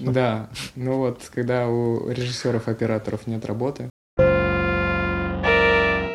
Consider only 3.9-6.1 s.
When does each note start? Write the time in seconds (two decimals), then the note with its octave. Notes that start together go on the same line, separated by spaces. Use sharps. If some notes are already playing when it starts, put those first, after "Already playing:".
4.19 F#1 C#2 F4 C5
5.44 A#4 D5 E5